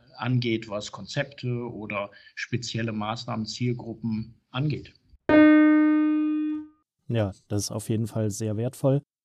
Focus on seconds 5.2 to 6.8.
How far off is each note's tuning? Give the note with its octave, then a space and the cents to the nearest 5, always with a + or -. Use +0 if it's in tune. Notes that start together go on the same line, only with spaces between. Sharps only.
D#4 -35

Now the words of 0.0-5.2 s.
angeht, was Konzepte oder spezielle Maßnahmen, Zielgruppen angeht.